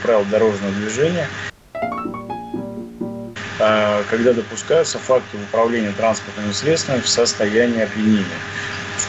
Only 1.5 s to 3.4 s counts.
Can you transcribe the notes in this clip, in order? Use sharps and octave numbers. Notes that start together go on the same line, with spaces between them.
E5
A#1 F5
C#6
E6
A#2 G3
C#6
A#1 G#5
A#2 G3
A#1
A#2 G3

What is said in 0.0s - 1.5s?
правил дорожного движения,